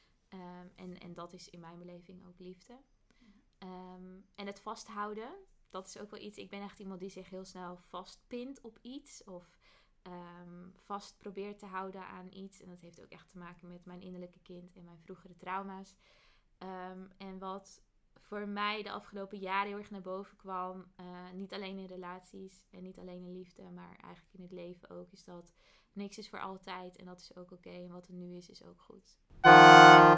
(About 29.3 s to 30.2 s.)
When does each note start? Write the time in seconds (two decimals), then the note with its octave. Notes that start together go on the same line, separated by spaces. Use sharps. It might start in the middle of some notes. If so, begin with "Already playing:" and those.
29.45 D#3 F3 F4 F#5